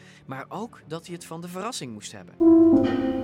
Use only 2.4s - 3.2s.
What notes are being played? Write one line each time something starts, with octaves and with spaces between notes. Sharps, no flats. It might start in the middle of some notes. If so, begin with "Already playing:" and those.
Already playing: E4 F4
C4